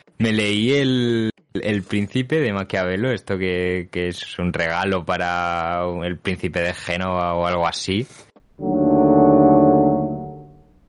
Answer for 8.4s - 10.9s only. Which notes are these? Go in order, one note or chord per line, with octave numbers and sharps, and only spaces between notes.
D#2 D3 F#3 A3